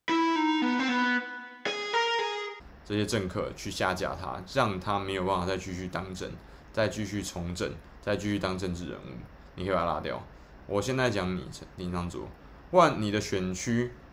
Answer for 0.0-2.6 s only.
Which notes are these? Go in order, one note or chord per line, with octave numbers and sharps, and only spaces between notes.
E4
D#4
B3
C4
B3
G#4
A#4
G#4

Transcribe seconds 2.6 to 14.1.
这些政客去下架他，让他没有办法再继续当政，再继续从政，再继续当政治人物。你可以把他拉掉。我现在讲你林昶佐，万你的选区